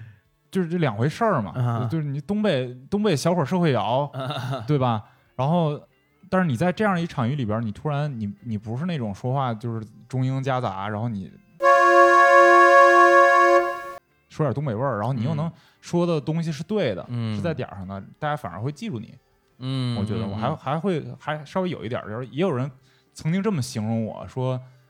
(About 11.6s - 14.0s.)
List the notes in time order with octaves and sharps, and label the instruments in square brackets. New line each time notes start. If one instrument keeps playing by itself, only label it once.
[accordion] F4 C#5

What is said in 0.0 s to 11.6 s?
就是这两回事儿嘛。啊就是你东北东北小伙社会摇，对吧？然后。但是你在这样一场域里边，你突然你你不是那种说话就是中英夹杂，然后你